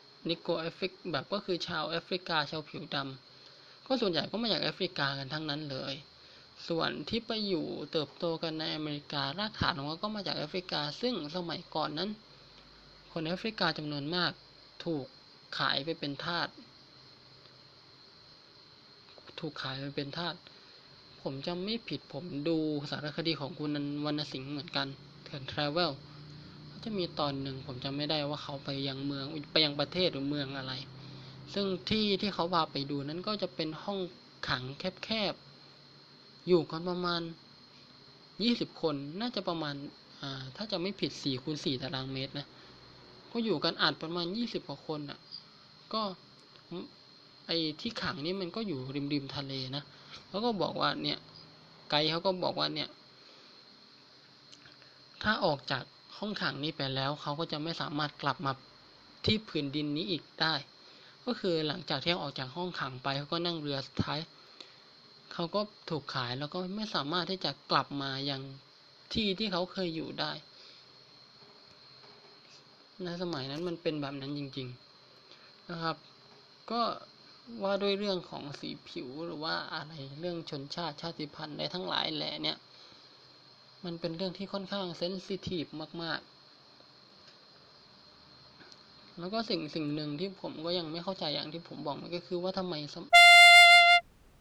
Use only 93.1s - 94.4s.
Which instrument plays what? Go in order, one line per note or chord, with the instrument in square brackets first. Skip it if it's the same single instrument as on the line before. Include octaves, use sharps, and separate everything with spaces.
[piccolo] F5